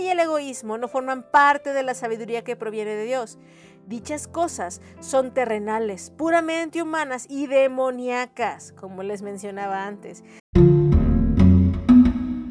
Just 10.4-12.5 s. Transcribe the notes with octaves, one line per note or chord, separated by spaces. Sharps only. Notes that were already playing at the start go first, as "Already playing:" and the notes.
D3 F3
D1 D#2
F2 F#3
D#4
B3
D#4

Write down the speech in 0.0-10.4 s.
y el egoísmo no forman parte de la sabiduría que proviene de Dios. Dichas cosas son terrenales, puramente humanas y demoníacas, como les mencionaba antes,